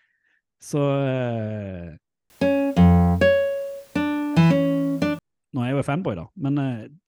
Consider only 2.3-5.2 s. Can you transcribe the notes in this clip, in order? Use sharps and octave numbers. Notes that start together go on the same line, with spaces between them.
C#4
F2
C#5
D4
E3
C#4
D4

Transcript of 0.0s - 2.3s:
Så eh,